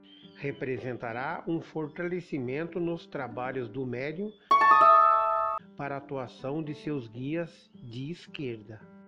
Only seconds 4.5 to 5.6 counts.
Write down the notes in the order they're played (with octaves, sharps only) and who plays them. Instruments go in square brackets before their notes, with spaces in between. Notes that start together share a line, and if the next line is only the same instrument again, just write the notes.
[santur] C#6
A5
D#6
E5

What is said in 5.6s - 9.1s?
para a atuação de seus guias de esquerda.